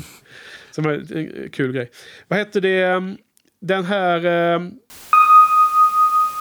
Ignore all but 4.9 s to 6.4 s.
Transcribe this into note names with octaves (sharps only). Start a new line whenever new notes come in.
D#6